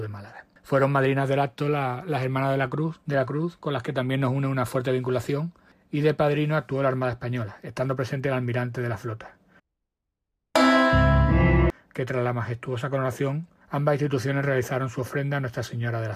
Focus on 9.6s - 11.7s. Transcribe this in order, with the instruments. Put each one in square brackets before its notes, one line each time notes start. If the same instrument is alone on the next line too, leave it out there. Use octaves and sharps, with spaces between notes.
[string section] C4 [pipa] E4
[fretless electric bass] C#2 G#2
[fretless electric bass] C2 [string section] F2 E3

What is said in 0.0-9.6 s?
de Málaga. Fueron madrinas del acto las hermanas de la Cruz, de la Cruz, con las que también nos une una fuerte vinculación, y de padrino actuó la Armada Española, estando presente el almirante de la flota,